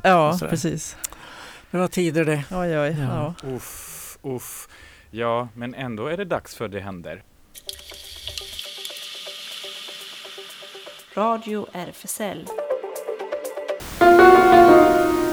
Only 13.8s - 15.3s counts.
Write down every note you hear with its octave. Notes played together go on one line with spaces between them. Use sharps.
F4
F#4
F4
F4
D#4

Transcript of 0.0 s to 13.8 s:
ja precis. Det var tider det. Oj, oj, Ja. ja. Uff, uff. Ja, men ändå är det dags för Det händer. Radio RFSL.